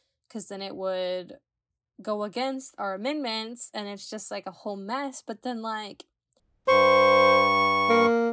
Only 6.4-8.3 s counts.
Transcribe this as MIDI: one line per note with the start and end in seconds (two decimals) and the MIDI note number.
6.68 8.06 43
6.68 7.47 72
6.68 8.06 85
7.89 8.29 58